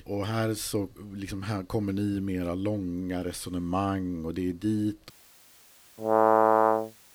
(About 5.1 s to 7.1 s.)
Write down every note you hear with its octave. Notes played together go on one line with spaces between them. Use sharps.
A2